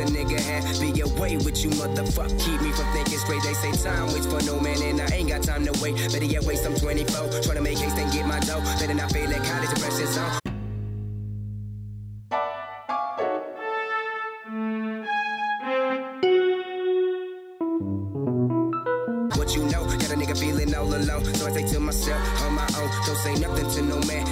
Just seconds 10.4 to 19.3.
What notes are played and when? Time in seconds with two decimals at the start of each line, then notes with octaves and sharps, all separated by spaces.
10.46 G#1 G#2
12.31 D5 E5 F#5 A5 B5 D6
12.89 E5 F5 G#5 C#6 D6
13.17 D#4 F#4 A4 C#5 E5
13.60 A4
14.45 A3
15.06 G#5
15.63 C4
16.23 F#4
17.61 E4
17.80 G2
18.15 C#3
18.27 B2
18.50 E4
18.73 E6
18.86 B4
19.08 A#3